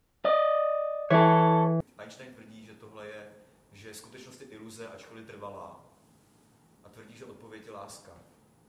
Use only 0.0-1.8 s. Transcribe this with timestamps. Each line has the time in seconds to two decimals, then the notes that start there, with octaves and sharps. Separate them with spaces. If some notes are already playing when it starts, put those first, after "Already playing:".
0.25 D5 D#5
1.10 E3 A4 C#5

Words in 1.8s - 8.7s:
Einstein tvrdí, že tohle je, že skutečnost je iluze, ačkoliv trvalá. A tvrdí, že odpověď je láska.